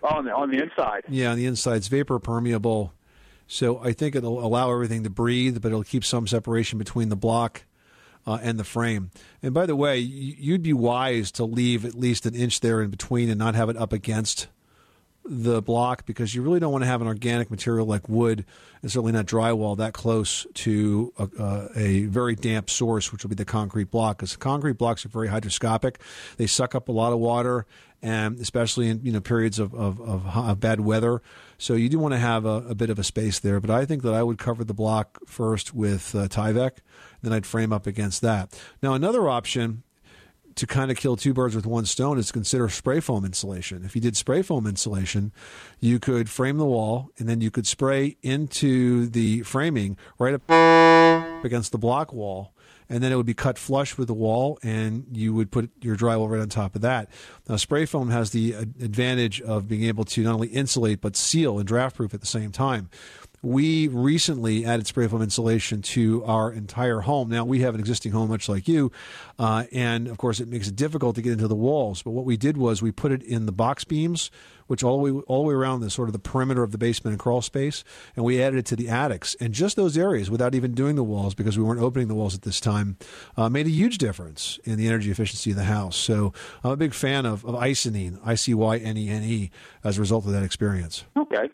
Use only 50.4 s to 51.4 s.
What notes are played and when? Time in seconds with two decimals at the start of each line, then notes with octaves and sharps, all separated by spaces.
50.51 E3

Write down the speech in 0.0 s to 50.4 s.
on the on the inside. Yeah, on the inside, it's vapor permeable. So I think it'll allow everything to breathe, but it'll keep some separation between the block uh, and the frame. And by the way, you'd be wise to leave at least an inch there in between and not have it up against the block because you really don't want to have an organic material like wood and certainly not drywall that close to a, uh, a very damp source, which will be the concrete block. Because concrete blocks are very hydroscopic; they suck up a lot of water, and especially in you know periods of of, of, of bad weather. So you do want to have a, a bit of a space there. But I think that I would cover the block first with uh, Tyvek, then I'd frame up against that. Now another option to kind of kill two birds with one stone is consider spray foam insulation. If you did spray foam insulation, you could frame the wall and then you could spray into the framing right up